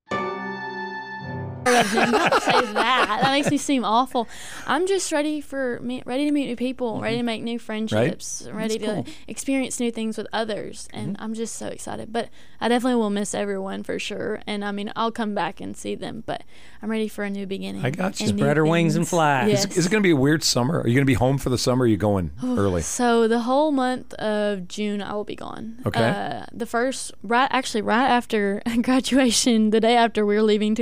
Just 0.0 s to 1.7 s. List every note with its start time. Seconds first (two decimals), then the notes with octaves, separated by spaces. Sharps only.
0.11 C2 F#4 D5 A5 C#7
1.19 E2 G2 C3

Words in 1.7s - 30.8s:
of him. Don't say that. That makes me seem awful. I'm just ready for me, ready to meet new people, ready to make new friendships, ready to experience new things with others, and Mm-hmm. I'm just so excited. But I definitely will miss everyone for sure. And I mean, I'll come back and see them, but I'm ready for a new beginning. I got you. and Spread her wings and things. fly. Yes. Is, is it going to be a weird summer? Are you going to be home for the summer? Or are you going early? So the whole month of June, I will be gone. Okay. Uh, the first, right, actually, right after graduation, the day after we were leaving to